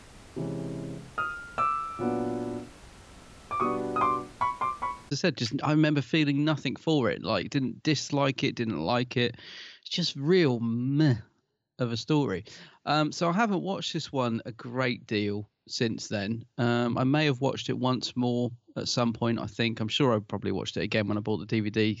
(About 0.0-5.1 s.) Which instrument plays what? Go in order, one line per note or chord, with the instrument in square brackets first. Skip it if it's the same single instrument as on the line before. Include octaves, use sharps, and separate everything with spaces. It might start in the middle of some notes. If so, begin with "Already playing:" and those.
[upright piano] C3 E3 G#3 C#4
D#6 F6
D6 E6
A#2 F#3 B3 D4
D6
B2 G3 B3 D4 C#6 D#6
D#6
C6 D6
B5 C#6
C6 D6
B5 C#6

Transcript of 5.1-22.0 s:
I said, just I remember feeling nothing for it. Like, didn't dislike it, didn't like it. It's just real meh of a story. Um, so I haven't watched this one a great deal since then. Um, I may have watched it once more at some point. I think I'm sure I probably watched it again when I bought the DVD